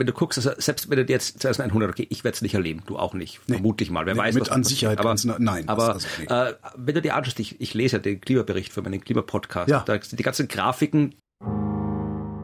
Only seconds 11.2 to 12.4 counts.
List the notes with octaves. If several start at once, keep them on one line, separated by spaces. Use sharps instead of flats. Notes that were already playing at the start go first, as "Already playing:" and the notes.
D#2 G#2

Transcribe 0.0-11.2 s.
wenn du guckst, also selbst wenn du jetzt 2100, okay, ich werde es nicht erleben, du auch nicht, nee. vermutlich mal, wer nee, weiß. Mit was an Sicherheit aber, nein. Aber das, das äh, wenn du dir anschaust, ich, ich lese ja den Klimabericht für meinen Klimapodcast, ja. da, die ganzen Grafiken,